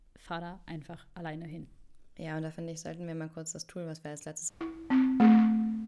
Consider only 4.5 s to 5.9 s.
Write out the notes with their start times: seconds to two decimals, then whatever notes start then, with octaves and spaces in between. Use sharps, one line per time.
4.61 E4
4.90 C4
5.20 A3